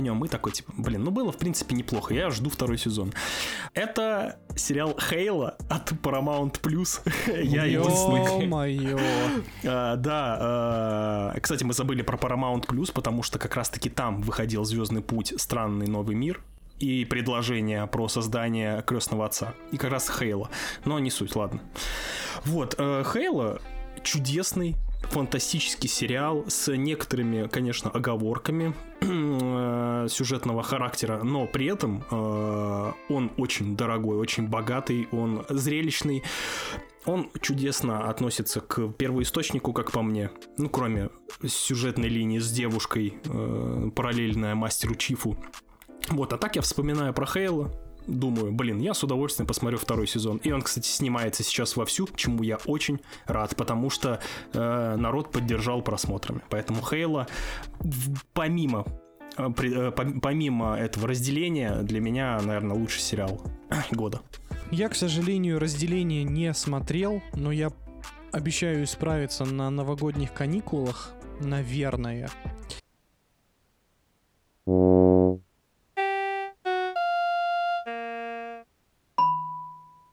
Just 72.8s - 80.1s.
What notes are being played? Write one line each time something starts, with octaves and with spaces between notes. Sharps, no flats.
F#2
G4
F#4
F5
A#3
B5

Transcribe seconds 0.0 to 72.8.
о нем и такой, типа, блин, ну было, в принципе, неплохо. Я жду второй сезон. Это сериал Хейла от Paramount Plus. я единственный. Ё-моё. А, да, а, кстати, мы забыли про Paramount Plus, потому что как раз-таки там выходил Звездный путь, странный новый мир и предложение про создание крестного отца. И как раз Хейла. Но не суть, ладно. Вот, э, Хейла чудесный, фантастический сериал с некоторыми, конечно, оговорками э, сюжетного характера, но при этом э, он очень дорогой, очень богатый, он зрелищный. Он чудесно относится к первоисточнику, как по мне. Ну, кроме сюжетной линии с девушкой, э, параллельная мастеру Чифу. Вот, а так я вспоминаю про Хейла, думаю, блин, я с удовольствием посмотрю второй сезон. И он, кстати, снимается сейчас вовсю, чему я очень рад, потому что э, народ поддержал просмотрами. Поэтому Хейла, помимо э, э, помимо этого разделения, для меня, наверное, лучший сериал года. Я, к сожалению, разделение не смотрел, но я обещаю исправиться на новогодних каникулах, наверное.